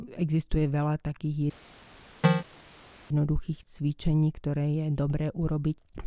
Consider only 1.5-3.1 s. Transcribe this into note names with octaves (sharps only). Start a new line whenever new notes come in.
D#3 F3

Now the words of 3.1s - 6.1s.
jednoduchých cvičení, ktoré je dobré urobiť